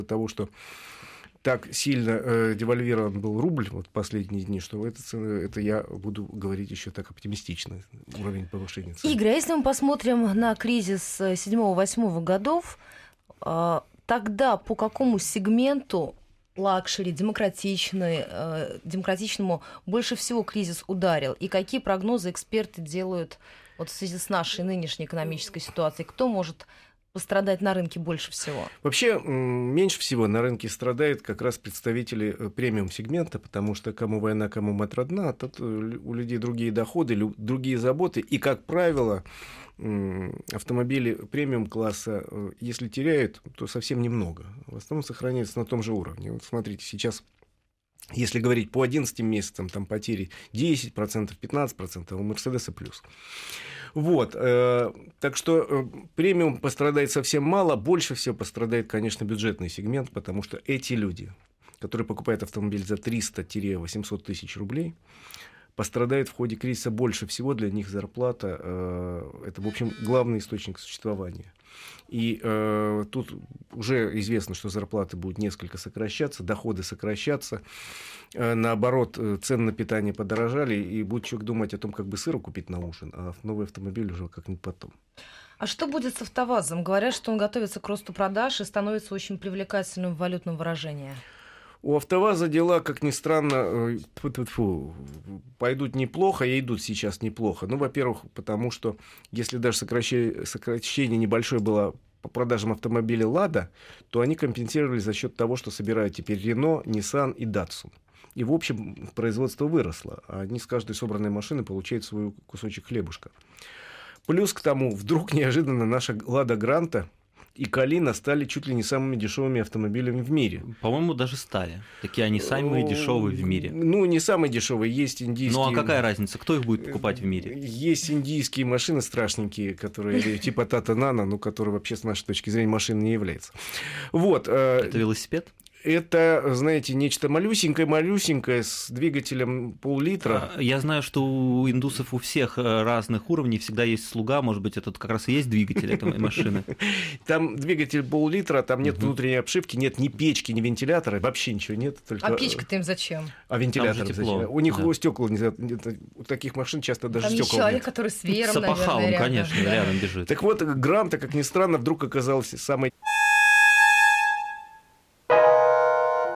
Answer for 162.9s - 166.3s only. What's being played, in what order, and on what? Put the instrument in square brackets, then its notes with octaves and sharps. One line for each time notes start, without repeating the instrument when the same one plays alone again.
[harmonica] G#5 A5
[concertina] F4 A#4 F#5 [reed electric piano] B4 D#5 G#5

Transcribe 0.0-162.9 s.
того, что так сильно э, девальвирован был рубль вот последние дни, что это, это я буду говорить еще так оптимистично, уровень повышения цен. Игорь, а если мы посмотрим на кризис 7-8 годов, э, тогда по какому сегменту luxury, демократичный, э, демократичному больше всего кризис ударил? И какие прогнозы эксперты делают вот в связи с нашей нынешней экономической ситуацией? Кто может пострадать на рынке больше всего? Вообще, меньше всего на рынке страдают как раз представители э, премиум-сегмента, потому что кому война, кому мать родна, а тут у людей другие доходы, другие заботы, и, как правило, автомобили премиум-класса, э, если теряют, то совсем немного. В основном сохраняются на том же уровне. Вот смотрите, сейчас Если говорить по 11 месяцам, там потери 10%, 15%, а у Мерседеса плюс. Вот, э, так что э, премиум пострадает совсем мало, больше всего пострадает, конечно, бюджетный сегмент, потому что эти люди, которые покупают автомобиль за 300-800 тысяч рублей, пострадает в ходе кризиса больше всего, для них зарплата э,– это, в общем, главный источник существования. И э, тут уже известно, что зарплаты будут несколько сокращаться, доходы сокращаться. Э, наоборот, э, цены на питание подорожали, и будет человек думать о том, как бы сыру купить на ужин, а новый автомобиль уже как-нибудь потом. А что будет с автовазом? Говорят, что он готовится к росту продаж и становится очень привлекательным в валютном выражении. У АвтоВАЗа дела, как ни странно, фу -фу пойдут неплохо, и идут сейчас неплохо. Ну, во-первых, потому что если даже сокращение, сокращение небольшое было по продажам автомобилей «Лада», то они компенсировали за счет того, что собирают теперь «Рено», «Ниссан» и «Датсун». И, в общем, производство выросло, а они с каждой собранной машины получают свой кусочек хлебушка. Плюс к тому, вдруг неожиданно наша «Лада Гранта» и Калина стали чуть ли не самыми дешевыми автомобилями в мире. По-моему, даже стали. Такие они самые дешевые в мире. Ну, не самые дешевые, есть индийские. Ну, а какая разница, кто их будет покупать в мире? Есть индийские машины страшненькие, которые типа Тата Нана, ну, которые вообще с нашей точки зрения машины не являются. Вот. Э, Это велосипед? Это, знаете, нечто малюсенькое-малюсенькое с двигателем пол-литра. А, я знаю, что у индусов у всех э, разных уровней всегда есть слуга, может быть, этот как раз и есть двигатель этой машины. Там двигатель пол-литра, там нет внутренней обшивки, нет ни печки, ни вентилятора, вообще ничего нет. А печка-то им зачем? А вентилятор зачем? У них стекла, у таких машин часто даже стекла человек, нет. который с веером, опахалом, конечно, рядом бежит. Так вот, Гранта, как ни странно, вдруг оказалась самой